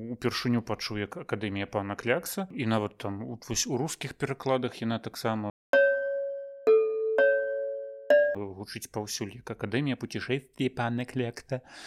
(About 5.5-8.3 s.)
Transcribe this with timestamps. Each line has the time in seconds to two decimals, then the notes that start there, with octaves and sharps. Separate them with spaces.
5.73 C#5
6.67 A4
7.18 C#5
8.10 D5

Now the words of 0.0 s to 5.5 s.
упершыню пачу як акадэмія пана клякса і нават там вось у рускіх перакладах яна таксама